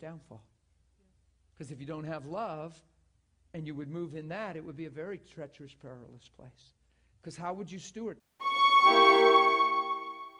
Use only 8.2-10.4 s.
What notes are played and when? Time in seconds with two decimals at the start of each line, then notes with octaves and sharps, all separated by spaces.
8.43 C#6
8.85 A#3 E4 G4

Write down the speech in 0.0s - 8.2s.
downfall. Because if you don't have love and you would move in that, it would be a very treacherous, perilous place. Because how would you steward